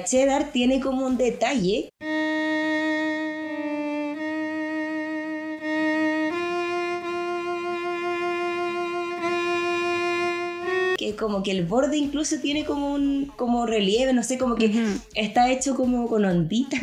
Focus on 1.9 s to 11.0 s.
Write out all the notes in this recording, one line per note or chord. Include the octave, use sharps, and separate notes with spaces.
D#4
D4
D#4
D#4
F4
F4
F4
F#4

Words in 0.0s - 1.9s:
cheddar tiene como un detalle,